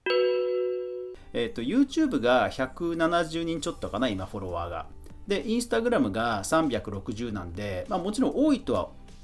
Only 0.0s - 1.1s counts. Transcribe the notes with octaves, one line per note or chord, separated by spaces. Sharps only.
F#4 B4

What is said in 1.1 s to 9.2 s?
えっ、ー、と、YouTube が170人ちょっとかな、今、フォロワーが。で、インスタグラムが360なんで、まあ、もちろん多いとは